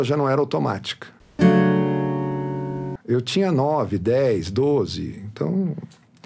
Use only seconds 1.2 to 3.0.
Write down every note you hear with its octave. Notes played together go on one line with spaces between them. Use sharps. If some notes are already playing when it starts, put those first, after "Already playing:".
C#3 F#3 A3 D4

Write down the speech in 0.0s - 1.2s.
já não era automática.